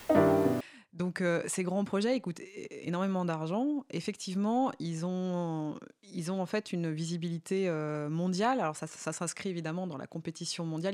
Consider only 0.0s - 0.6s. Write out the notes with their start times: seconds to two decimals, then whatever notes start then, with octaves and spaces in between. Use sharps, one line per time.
0.09 D#4
0.15 G2 D#3 G3 D4 E4
0.44 B2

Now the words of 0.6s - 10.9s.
Donc, euh, ces grands projets ils coûtent énormément d'argent. Effectivement, ils ont, ils ont en fait une visibilité mondiale. Alors, ça, s'inscrit évidemment dans la compétition mondiale.